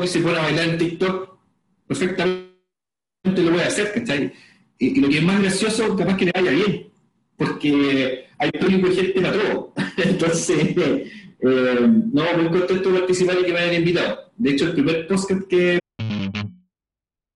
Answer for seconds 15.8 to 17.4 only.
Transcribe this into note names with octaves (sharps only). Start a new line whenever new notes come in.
A2
G#2
G2
G#2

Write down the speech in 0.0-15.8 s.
y se pone a bailar en TikTok, perfectamente lo puede hacer, ¿cachai? Y, y lo que es más gracioso, capaz que le vaya bien, porque hay público y gente para todo. Entonces, eh, no, muy contento de participar y que me hayan invitado. De hecho, el primer podcast que